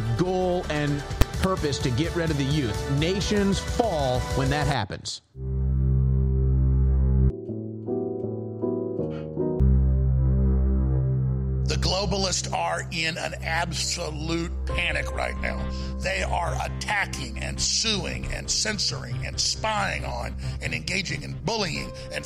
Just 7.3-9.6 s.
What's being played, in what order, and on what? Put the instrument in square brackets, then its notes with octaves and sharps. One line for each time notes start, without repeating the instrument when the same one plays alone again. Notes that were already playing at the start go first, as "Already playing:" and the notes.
Already playing: [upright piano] A2 F#3 B3 E4 G4
A2
F#3 B3 E4 G4
A2
F#3 B3 E4 G4
D#2
D#3 F#3 B3 D#4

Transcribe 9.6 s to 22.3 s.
The globalists are in an absolute panic right now. They are attacking and suing and censoring and spying on and engaging in bullying and